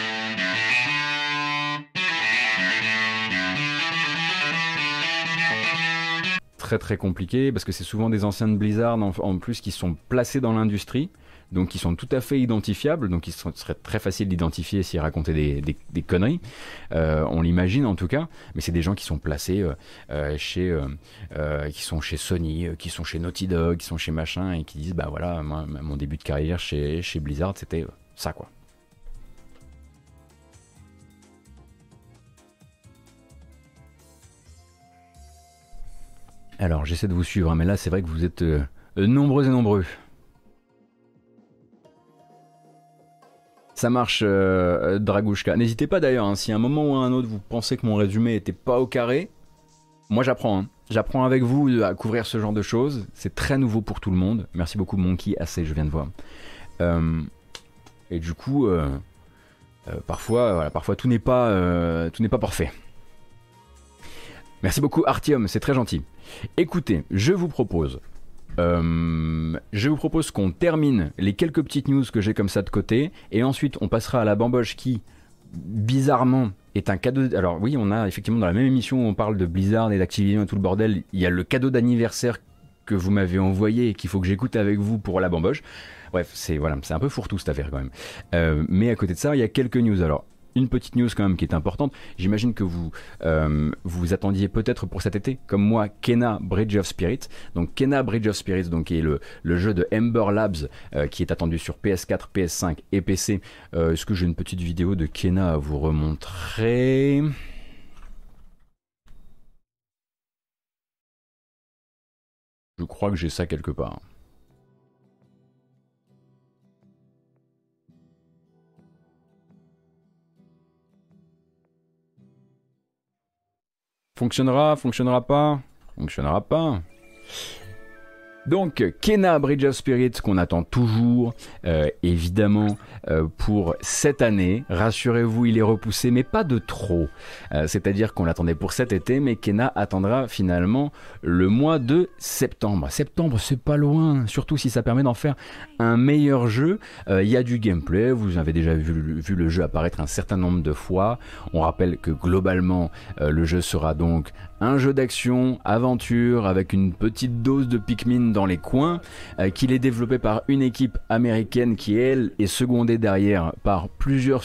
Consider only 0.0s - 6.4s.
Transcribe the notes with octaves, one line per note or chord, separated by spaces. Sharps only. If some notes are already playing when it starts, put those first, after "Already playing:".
Already playing: A2
F#2
A2
B2
D3
F#3
E3
A2
B2
A2
F#2
A2
A2
F#2
D3
E3
E3
D3
E3
F#3
D3
E3
D3
E3
E3
E3
A2
E3
E3
F#3